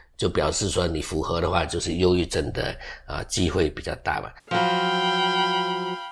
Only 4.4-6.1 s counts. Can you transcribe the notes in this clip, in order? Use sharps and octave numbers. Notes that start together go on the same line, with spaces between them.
F3 F#3 F5 G5 B5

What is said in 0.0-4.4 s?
就表示说你符合的话，就是忧郁症的啊机会比较大嘛。